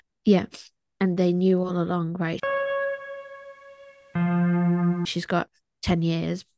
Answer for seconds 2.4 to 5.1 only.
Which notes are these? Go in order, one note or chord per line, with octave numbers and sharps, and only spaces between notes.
C#5
F3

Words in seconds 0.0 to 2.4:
yeah, and they knew all along, right?